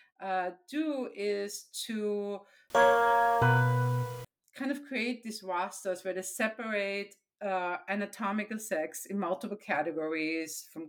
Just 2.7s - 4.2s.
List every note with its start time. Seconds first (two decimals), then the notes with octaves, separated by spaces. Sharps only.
2.75 A#3 C#5 G#6
3.42 B2 B4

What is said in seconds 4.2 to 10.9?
kind of create these rosters where they separate uh, anatomical sex in multiple categories from